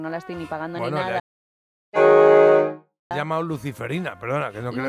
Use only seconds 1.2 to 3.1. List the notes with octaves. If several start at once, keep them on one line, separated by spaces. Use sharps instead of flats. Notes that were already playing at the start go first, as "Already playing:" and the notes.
D#3 F#3 G#3 G#4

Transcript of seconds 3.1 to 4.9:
has llamado Luciferina, perdona, que no creo.